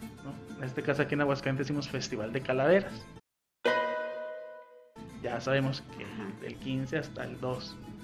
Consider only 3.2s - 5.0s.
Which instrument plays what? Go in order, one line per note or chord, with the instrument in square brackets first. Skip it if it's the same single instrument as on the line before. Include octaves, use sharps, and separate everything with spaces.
[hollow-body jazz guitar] B4 C5 D#5 B5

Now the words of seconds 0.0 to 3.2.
En este caso aquí en Aguascalientes decimos Festival de Calaveras.